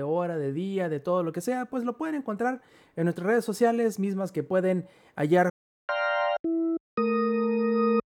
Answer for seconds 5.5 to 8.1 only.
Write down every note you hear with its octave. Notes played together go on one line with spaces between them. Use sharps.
D5 F5 G5 A#5 C6 F6
E4
A3 A#4 D#6